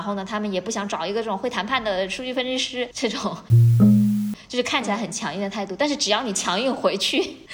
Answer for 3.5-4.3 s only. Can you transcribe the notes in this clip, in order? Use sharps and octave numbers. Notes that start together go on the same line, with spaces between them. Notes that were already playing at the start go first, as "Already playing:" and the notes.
Already playing: A#2
G#3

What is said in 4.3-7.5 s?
就是看起来很强硬的态度。但是只要你强硬回去，